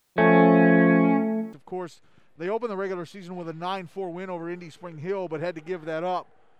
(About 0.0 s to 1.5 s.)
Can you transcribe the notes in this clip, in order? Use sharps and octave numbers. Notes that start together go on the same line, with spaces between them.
F3 A3 C#4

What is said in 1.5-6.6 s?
Of course, they opened the regular season with a 9 4 win over Indy Spring Hill, but had to give that up